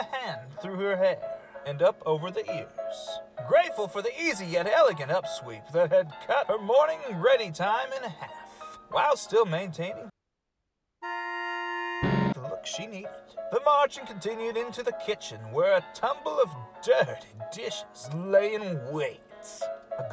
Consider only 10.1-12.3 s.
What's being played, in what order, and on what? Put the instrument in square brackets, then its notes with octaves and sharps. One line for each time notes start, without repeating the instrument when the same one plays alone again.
[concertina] F4 A#5
[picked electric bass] C#3 F#3 G#3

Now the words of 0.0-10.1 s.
hand through her hair and up over the ears. Grateful for the easy yet elegant upsweep that had cut her morning ready time in half, while still maintaining